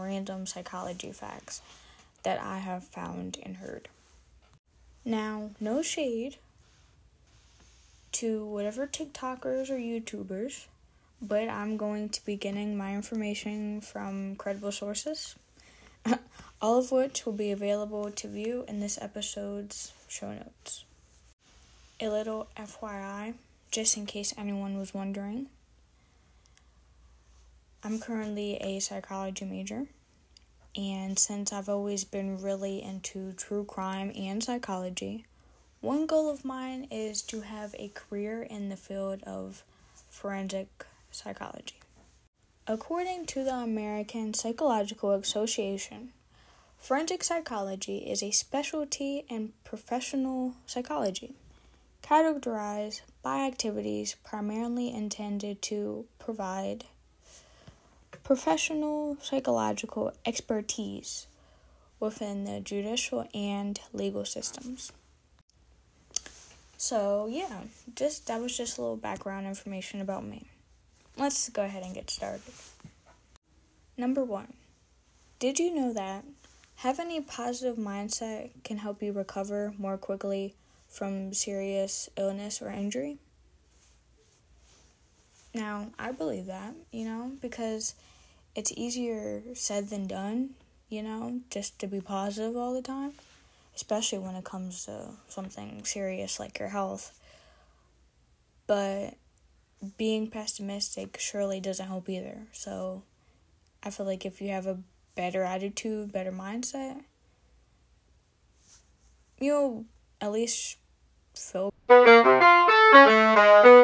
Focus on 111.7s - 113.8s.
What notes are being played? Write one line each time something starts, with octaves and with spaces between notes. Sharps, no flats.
B3
A#3
C3
F4
A4
C#4
A3
G#3
B3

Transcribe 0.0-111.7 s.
random psychology facts that I have found and heard. Now, no shade to whatever TikTokers or YouTubers, but I'm going to be getting my information from credible sources, all of which will be available to view in this episode's show notes. A little FYI, just in case anyone was wondering, I'm currently a psychology major. And since I've always been really into true crime and psychology, one goal of mine is to have a career in the field of forensic psychology. According to the American Psychological Association, forensic psychology is a specialty in professional psychology, categorized by activities primarily intended to provide professional psychological expertise within the judicial and legal systems. So, yeah, just that was just a little background information about me. Let's go ahead and get started. Number 1. Did you know that having a positive mindset can help you recover more quickly from serious illness or injury? Now, I believe that, you know, because it's easier said than done, you know, just to be positive all the time, especially when it comes to something serious like your health. But being pessimistic surely doesn't help either. So I feel like if you have a better attitude, better mindset, you'll at least feel